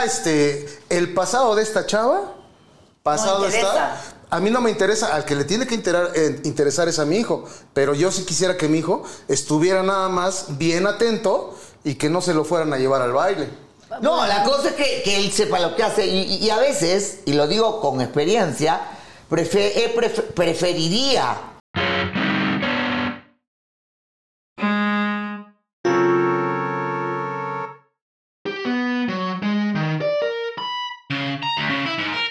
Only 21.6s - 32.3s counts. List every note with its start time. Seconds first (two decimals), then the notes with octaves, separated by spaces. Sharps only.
21.76 F#2 F4 G4 G#4 C#5
22.15 G3 A3 C4 D#4
22.62 B3 D4 C#5
24.59 G#3
25.85 C#3 F#3 C4 F4 A4 A#4 C#5
28.46 G4
28.65 B3
29.09 F#3
29.43 G#3
29.75 D#3
30.01 D5
30.22 A#4
30.58 B5
31.10 C#3
31.43 A#5
31.57 D2
31.69 C#3
31.86 E4
31.99 G#2
32.14 A#4